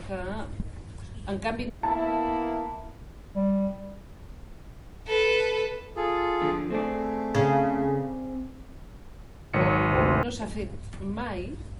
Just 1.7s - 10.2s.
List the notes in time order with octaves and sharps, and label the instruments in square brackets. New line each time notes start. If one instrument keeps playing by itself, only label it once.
[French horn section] A#3 B3 E4 [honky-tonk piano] A5
[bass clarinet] G3
[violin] A4 B4
[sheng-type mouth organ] F4 G#4 A4
[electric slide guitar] D3 F3
[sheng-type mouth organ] A3 [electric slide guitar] C4 G#4 D5
[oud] C#3
[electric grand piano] G#1 C#7 [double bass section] F#3
[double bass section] D2 C3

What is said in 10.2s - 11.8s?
no s'ha fet mai